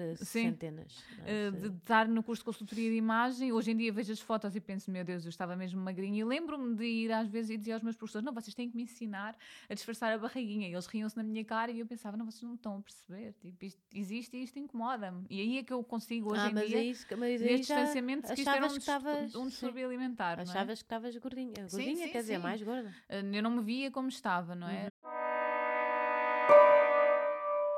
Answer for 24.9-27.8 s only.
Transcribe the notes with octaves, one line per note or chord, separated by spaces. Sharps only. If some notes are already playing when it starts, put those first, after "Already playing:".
B3 D4 D#4
D5 B5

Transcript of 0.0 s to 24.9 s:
eh, Sim. centenas. é? eh, Se- de estar no curso de consultoria de imagem. Hoje em dia vejo as fotos e penso, meu Deus, eu estava mesmo magrinha. E lembro-me de ir às vezes e dizer aos meus professores: não, vocês têm que me ensinar a disfarçar a barriguinha. E eles riam-se na minha cara e eu pensava: não, vocês não estão a perceber. Tipo, isto existe e isto incomoda-me. E aí é que eu consigo hoje ah, em mas dia. é isso, mas Neste distanciamento, que isto era um, que estavas um distúrbio alimentar. é? achavas que estavas gordinha. Gordinha sim, quer dizer, sim. mais gorda. Uh, Eu não me via como estava, não é?